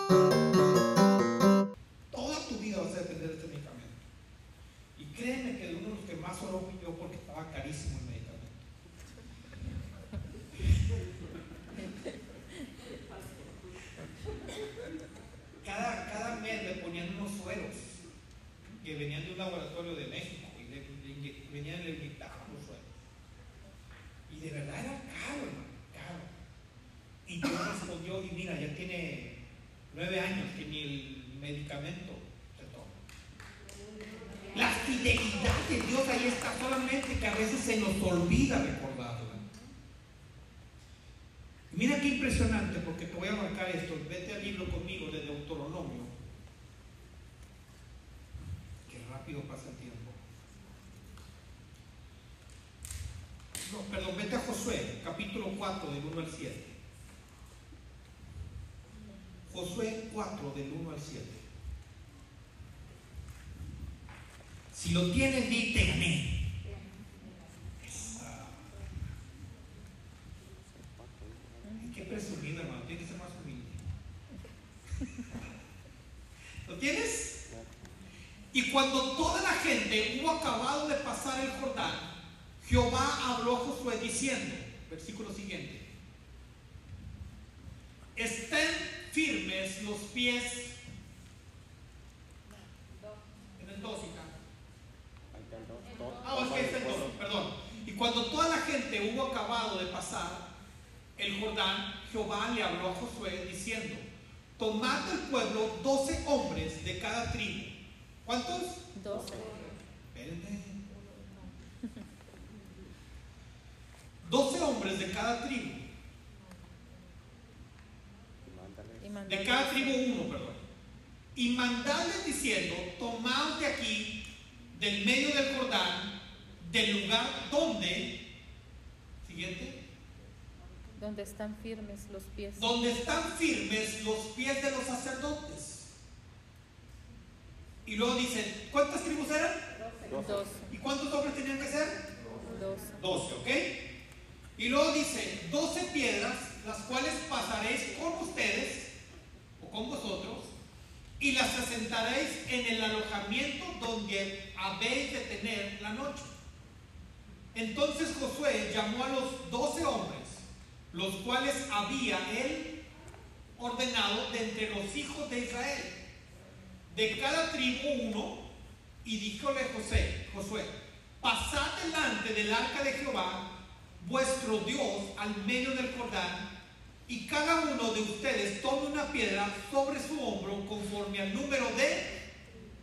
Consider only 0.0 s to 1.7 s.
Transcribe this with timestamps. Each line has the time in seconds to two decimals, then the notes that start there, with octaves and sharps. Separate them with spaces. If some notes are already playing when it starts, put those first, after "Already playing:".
Already playing: G4
0.10 D3 F#3
0.31 D#2 C5
0.53 D3 F#3
0.74 A#2 C#5
0.96 G3 C4 B4
1.19 A#2
1.40 G3 C4